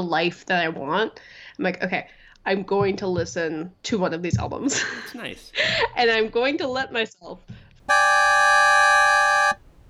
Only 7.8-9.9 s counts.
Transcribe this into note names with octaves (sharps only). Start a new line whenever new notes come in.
D5 G5 G#5